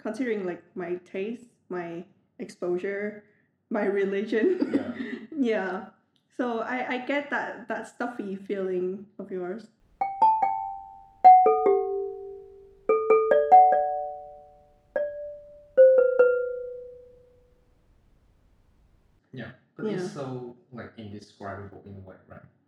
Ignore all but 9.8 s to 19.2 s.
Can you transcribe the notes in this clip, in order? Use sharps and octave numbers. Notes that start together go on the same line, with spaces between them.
G5
A5
G5
F#5
A4
G4
A4
A4
D5
F#5
D5
D5
C5
B4
B4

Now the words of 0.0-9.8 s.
Considering like my taste, my exposure, my religion. Yeah. yeah. So I, I get that that stuffy feeling of yours.